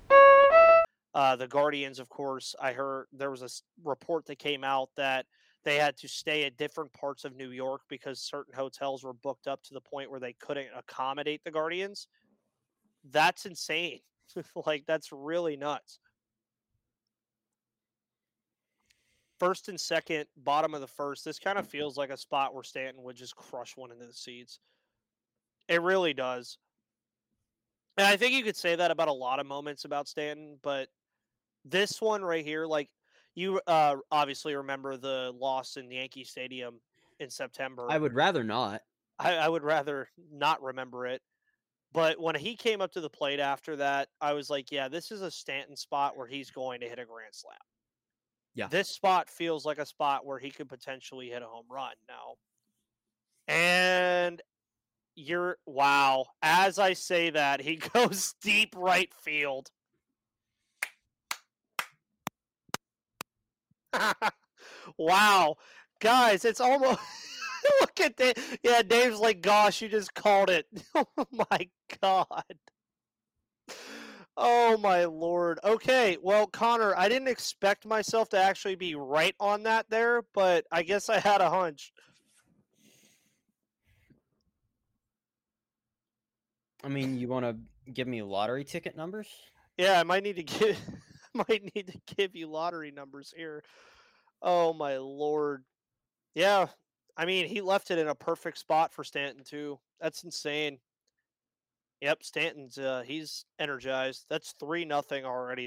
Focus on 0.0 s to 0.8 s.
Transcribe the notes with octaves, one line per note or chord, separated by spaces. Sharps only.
C#5
E5